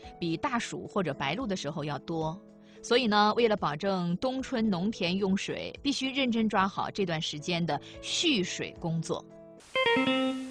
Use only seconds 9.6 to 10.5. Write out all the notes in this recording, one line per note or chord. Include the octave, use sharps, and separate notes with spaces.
C5
A#4
C4
C4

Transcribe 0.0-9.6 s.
比大暑或者白露的时候要多。所以呢，为了保证冬春农田用水，必须认真抓好这段时间的蓄水工作。